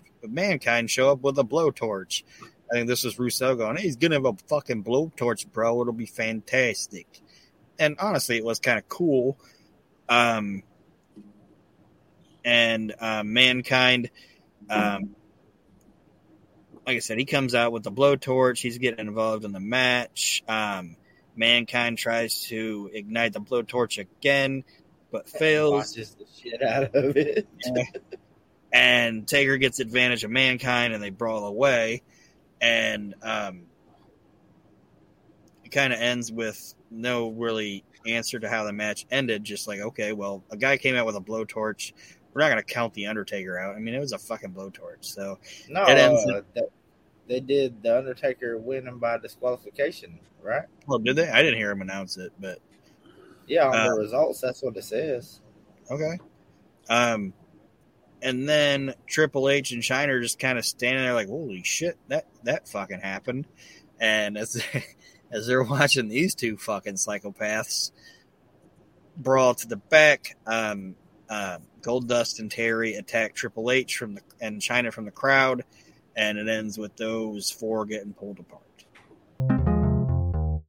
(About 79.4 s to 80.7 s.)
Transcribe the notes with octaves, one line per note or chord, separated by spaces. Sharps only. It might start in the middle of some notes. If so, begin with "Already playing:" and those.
Already playing: C3
G#3 C4
D#2
F3 G#3
C3
F2
D#2